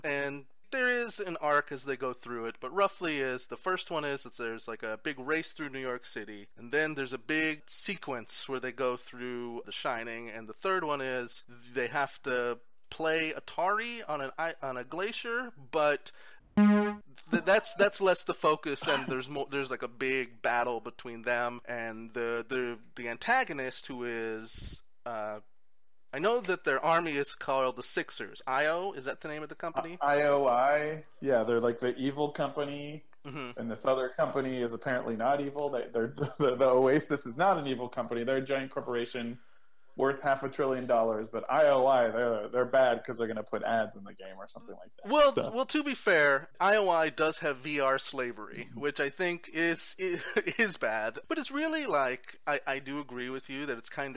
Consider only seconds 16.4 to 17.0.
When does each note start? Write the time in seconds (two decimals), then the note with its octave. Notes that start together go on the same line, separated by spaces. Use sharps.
16.57 G#3